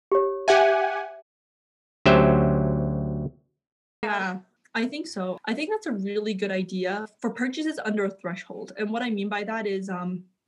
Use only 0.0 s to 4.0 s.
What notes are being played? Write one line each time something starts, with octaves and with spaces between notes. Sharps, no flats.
G4 C#5
G4 E5 F#5 G#5
D2 F#3 C#4 G4 C5 E5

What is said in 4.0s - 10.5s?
yeah. I think so. I think that's a really good idea for purchases under a threshold. And what I mean by that is um,